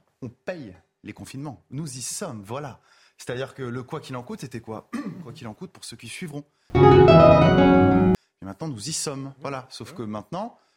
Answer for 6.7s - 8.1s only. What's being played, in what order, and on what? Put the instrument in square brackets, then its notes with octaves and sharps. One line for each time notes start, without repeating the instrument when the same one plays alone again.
[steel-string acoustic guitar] C#3 F#4
G#4
E2 F#4
E3 E5
D#5
C#3
D#5
F#3 F#5
C#4
G#2
F#3